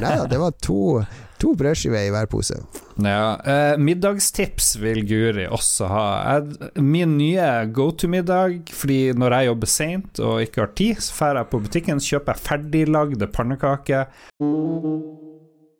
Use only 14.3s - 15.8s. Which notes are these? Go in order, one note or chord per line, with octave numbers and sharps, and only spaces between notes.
D3
D#3
E3
D#3